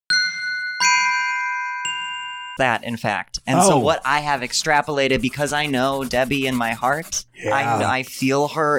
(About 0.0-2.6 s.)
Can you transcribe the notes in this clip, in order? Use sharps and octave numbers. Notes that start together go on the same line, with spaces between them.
F#6 C7
B5 G6 C7 D7 D#7
F7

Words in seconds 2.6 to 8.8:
that, in fact. And so Oh. what I have extrapolated because I know Debbie in my heart, Yeah. I, I feel her